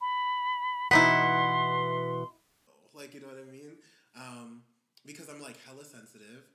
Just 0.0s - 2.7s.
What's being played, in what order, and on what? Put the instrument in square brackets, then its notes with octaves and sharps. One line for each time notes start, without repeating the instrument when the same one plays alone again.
[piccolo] B5
[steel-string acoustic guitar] B2 E3 F#5 [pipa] B3 D#4 E4 [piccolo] C6 [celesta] B6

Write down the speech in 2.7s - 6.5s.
Like, you know what I mean? Um, because I'm like hella sensitive.